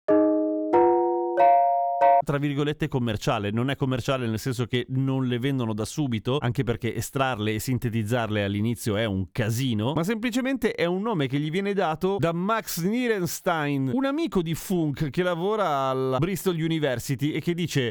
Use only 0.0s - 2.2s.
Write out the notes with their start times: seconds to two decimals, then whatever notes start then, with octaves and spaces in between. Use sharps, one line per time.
0.08 D#4 G#4 D#5
0.73 F4 B4 F#5 A#5
1.37 C#5 F5 A#5
2.01 C#5 F5 A#5